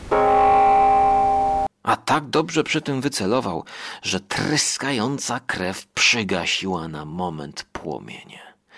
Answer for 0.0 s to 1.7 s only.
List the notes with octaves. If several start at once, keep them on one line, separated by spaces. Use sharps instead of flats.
G#3 C4 A#4 C#5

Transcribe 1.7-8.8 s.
A tak dobrze przy tym wycelował, że tryskająca krew przygasiła na moment płomienie.